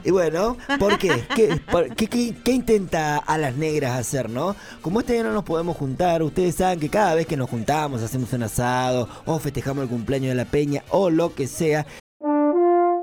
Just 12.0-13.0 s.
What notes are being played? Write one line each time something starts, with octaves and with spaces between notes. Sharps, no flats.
D4
F4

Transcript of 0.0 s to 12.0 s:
Y bueno, ¿por qué? ¿Qué, por- qué- qué- qué intenta a las negras hacer, no? Como este día no nos podemos juntar, ustedes saben que cada vez que nos juntamos, hacemos un asado, o festejamos el cumpleaños de la peña, o lo que sea,